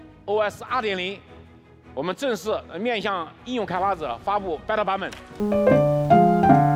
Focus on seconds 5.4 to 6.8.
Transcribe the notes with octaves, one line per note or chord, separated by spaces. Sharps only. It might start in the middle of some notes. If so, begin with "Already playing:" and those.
Already playing: G#3
D5
C5
D3 D5
F3 G#3 F5
G5
D3 F5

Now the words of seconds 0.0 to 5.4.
OS 二点零。我们正式面向应用开发者发布 beta 版本，